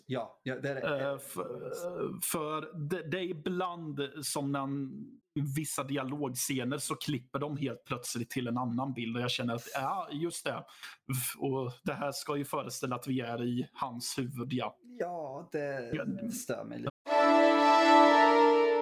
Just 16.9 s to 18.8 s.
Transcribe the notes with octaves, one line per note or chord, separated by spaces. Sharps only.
D4 E4 A4 E5
E4 E5
A#4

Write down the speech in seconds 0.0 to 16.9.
Ja, ja, det är. Eh, för för det, det är ibland som när vissa dialogscener så klipper de helt plötsligt till en annan bild och jag känner att ja, just det. Och det här ska ju föreställa att vi är i hans huvud. Ja. Ja, det stör mig lite.